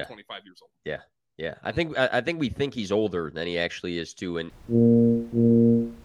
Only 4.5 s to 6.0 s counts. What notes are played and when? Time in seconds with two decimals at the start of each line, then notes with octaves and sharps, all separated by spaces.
4.70 A#2
5.33 A#2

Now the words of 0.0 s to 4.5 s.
25 years old. Yeah. Yeah, I think I think we think he's older than he actually is too, and